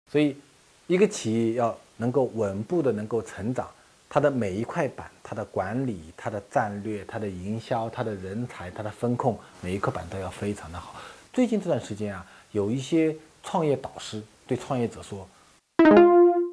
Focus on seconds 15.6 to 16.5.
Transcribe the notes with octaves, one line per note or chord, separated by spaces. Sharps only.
E4
D#4
G#3
F4